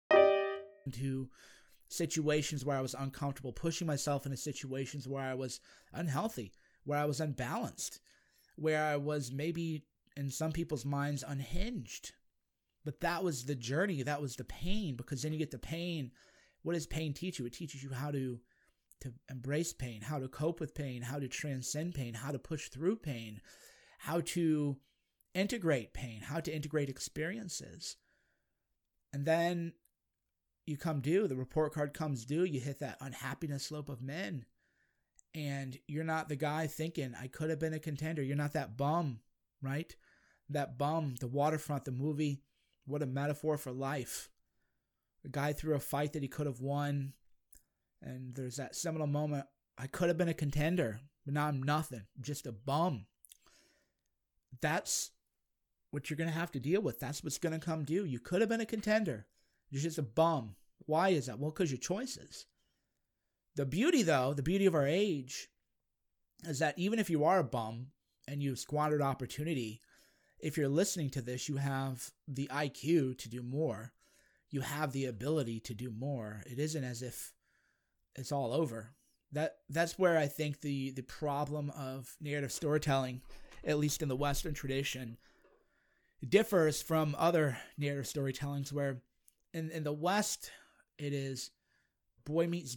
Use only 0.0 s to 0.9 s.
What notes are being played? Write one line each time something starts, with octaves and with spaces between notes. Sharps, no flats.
G4 D5 D#5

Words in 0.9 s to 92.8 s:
into situations where I was uncomfortable, pushing myself into situations where I was unhealthy, where I was unbalanced, where I was maybe in some people's minds unhinged. But that was the journey, that was the pain, because then you get the pain. What does pain teach you? It teaches you how to to embrace pain, how to cope with pain, how to transcend pain, how to push through pain, how to integrate pain, how to integrate experiences. And then you come due, the report card comes due, you hit that unhappiness slope of men. And you're not the guy thinking, I could have been a contender. You're not that bum, right? That bum, the waterfront, the movie. What a metaphor for life. The guy threw a fight that he could have won, and there's that seminal moment. I could have been a contender, but now I'm nothing, I'm just a bum. That's what you're going to have to deal with. That's what's going to come due. You could have been a contender. You're just a bum. Why is that? Well, because your choices. The beauty, though, the beauty of our age is that even if you are a bum and you've squandered opportunity, if you're listening to this, you have the IQ to do more. You have the ability to do more. It isn't as if it's all over. That that's where I think the the problem of narrative storytelling, at least in the Western tradition, differs from other narrative storytellings where in, in the West it is boy meets